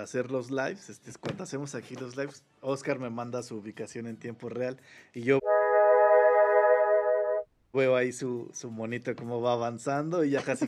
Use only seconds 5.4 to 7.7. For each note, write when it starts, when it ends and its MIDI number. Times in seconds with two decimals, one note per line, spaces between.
5.43 7.37 68
5.43 7.37 71
5.43 7.37 75